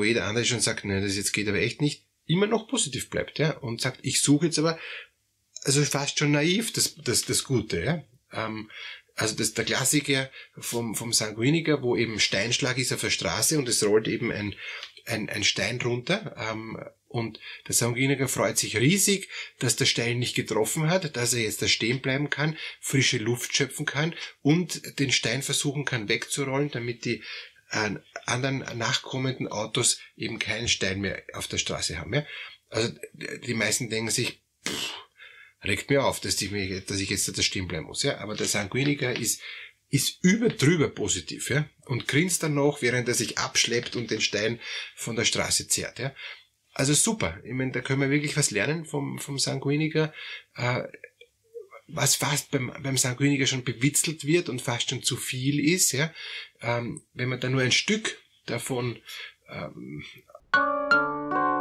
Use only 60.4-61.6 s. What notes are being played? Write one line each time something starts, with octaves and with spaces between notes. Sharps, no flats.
C#4 D5 C#6 F#6
D3 F6
F#4 C5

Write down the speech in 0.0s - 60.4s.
jeder andere schon sagt, nein, das jetzt geht aber echt nicht, immer noch positiv bleibt, ja, und sagt, ich suche jetzt aber, also fast schon naiv, das, das, das Gute, ja. Ähm, also das der Klassiker vom, vom Sanguiniker, wo eben Steinschlag ist auf der Straße und es rollt eben ein, ein, ein Stein runter. Ähm, und der Sanguiniker freut sich riesig, dass der Stein nicht getroffen hat, dass er jetzt da stehen bleiben kann, frische Luft schöpfen kann und den Stein versuchen kann wegzurollen, damit die äh, anderen nachkommenden Autos eben keinen Stein mehr auf der Straße haben. Ja? Also die meisten denken sich, pff, regt mir auf, dass ich, mir, dass ich jetzt da stehen bleiben muss. Ja? Aber der Sanguiniker ist ist über drüber positiv, ja, und grinst dann noch, während er sich abschleppt und den Stein von der Straße zerrt, ja. Also super. Ich meine, da können wir wirklich was lernen vom, vom Sanguiniker, äh, was fast beim, beim Sanguiniker schon bewitzelt wird und fast schon zu viel ist, ja. Ähm, wenn man da nur ein Stück davon ähm,